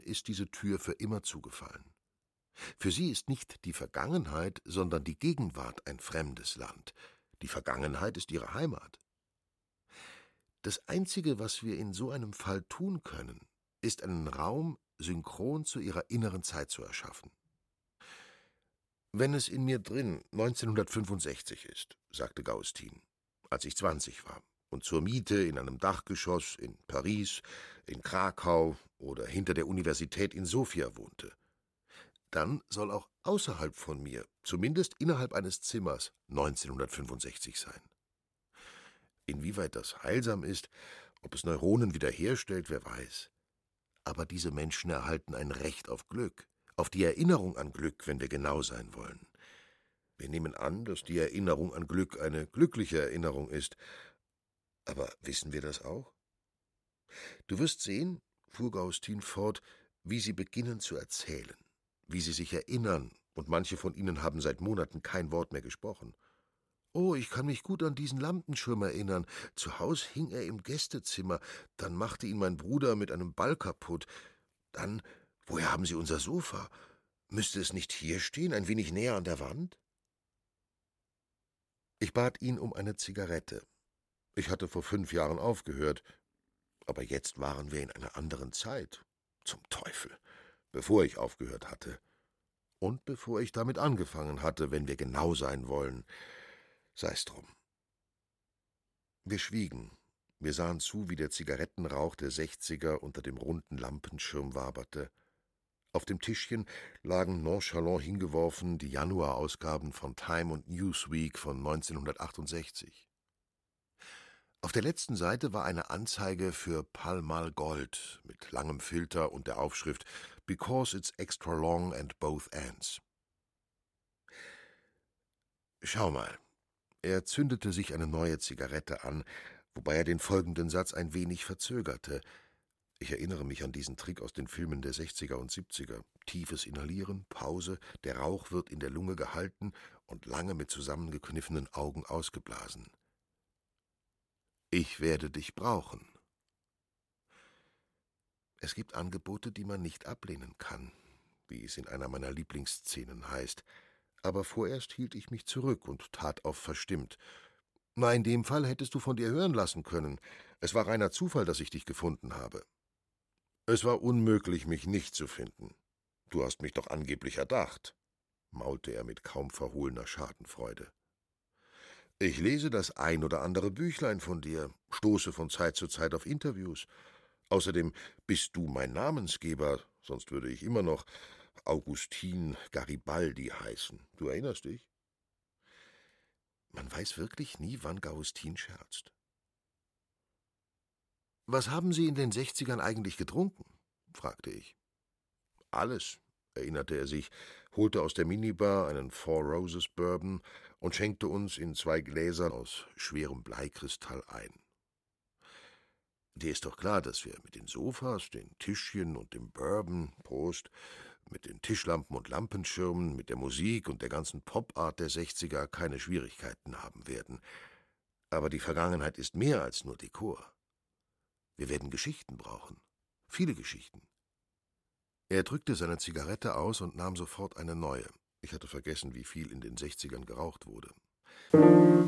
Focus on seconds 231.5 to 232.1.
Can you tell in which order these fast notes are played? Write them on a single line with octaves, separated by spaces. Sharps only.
D#3 D4 F3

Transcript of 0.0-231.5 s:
ist diese Tür für immer zugefallen. Für sie ist nicht die Vergangenheit, sondern die Gegenwart ein fremdes Land. Die Vergangenheit ist ihre Heimat. Das Einzige, was wir in so einem Fall tun können, ist einen Raum synchron zu ihrer inneren Zeit zu erschaffen. Wenn es in mir drin 1965 ist, sagte Gaustin, als ich 20 war, und zur Miete in einem Dachgeschoss in Paris, in Krakau oder hinter der Universität in Sofia wohnte, dann soll auch außerhalb von mir, zumindest innerhalb eines Zimmers, 1965 sein. Inwieweit das heilsam ist, ob es Neuronen wiederherstellt, wer weiß. Aber diese Menschen erhalten ein Recht auf Glück, auf die Erinnerung an Glück, wenn wir genau sein wollen. Wir nehmen an, dass die Erinnerung an Glück eine glückliche Erinnerung ist. Aber wissen wir das auch? Du wirst sehen, fuhr Gaustin fort, wie sie beginnen zu erzählen wie sie sich erinnern, und manche von ihnen haben seit Monaten kein Wort mehr gesprochen. Oh, ich kann mich gut an diesen Lampenschirm erinnern. Zu Haus hing er im Gästezimmer, dann machte ihn mein Bruder mit einem Ball kaputt. Dann, woher haben Sie unser Sofa? Müsste es nicht hier stehen, ein wenig näher an der Wand? Ich bat ihn um eine Zigarette. Ich hatte vor fünf Jahren aufgehört, aber jetzt waren wir in einer anderen Zeit. Zum Teufel bevor ich aufgehört hatte. Und bevor ich damit angefangen hatte, wenn wir genau sein wollen. Sei's drum. Wir schwiegen. Wir sahen zu, wie der Zigarettenrauch der Sechziger unter dem runden Lampenschirm waberte. Auf dem Tischchen lagen nonchalant hingeworfen die Januarausgaben von Time und Newsweek von 1968. Auf der letzten Seite war eine Anzeige für Pall Mall Gold mit langem Filter und der Aufschrift Because it's extra long and both ends. Schau mal. Er zündete sich eine neue Zigarette an, wobei er den folgenden Satz ein wenig verzögerte. Ich erinnere mich an diesen Trick aus den Filmen der 60er und 70er. Tiefes Inhalieren, Pause, der Rauch wird in der Lunge gehalten und lange mit zusammengekniffenen Augen ausgeblasen. Ich werde dich brauchen. Es gibt Angebote, die man nicht ablehnen kann, wie es in einer meiner Lieblingsszenen heißt, aber vorerst hielt ich mich zurück und tat auf verstimmt. Na, in dem Fall hättest du von dir hören lassen können. Es war reiner Zufall, dass ich dich gefunden habe. Es war unmöglich, mich nicht zu finden. Du hast mich doch angeblich erdacht, maulte er mit kaum verhohlener Schadenfreude. Ich lese das ein oder andere Büchlein von dir, stoße von Zeit zu Zeit auf Interviews. Außerdem bist du mein Namensgeber, sonst würde ich immer noch Augustin Garibaldi heißen. Du erinnerst dich? Man weiß wirklich nie, wann Gaustin scherzt. Was haben Sie in den Sechzigern eigentlich getrunken? fragte ich. Alles, erinnerte er sich, holte aus der Minibar einen Four Roses Bourbon und schenkte uns in zwei Gläsern aus schwerem Bleikristall ein. Dir ist doch klar, dass wir mit den Sofas, den Tischchen und dem Bourbon, Prost, mit den Tischlampen und Lampenschirmen, mit der Musik und der ganzen Popart der Sechziger keine Schwierigkeiten haben werden. Aber die Vergangenheit ist mehr als nur Dekor. Wir werden Geschichten brauchen. Viele Geschichten. Er drückte seine Zigarette aus und nahm sofort eine neue. Ich hatte vergessen, wie viel in den Sechzigern geraucht wurde.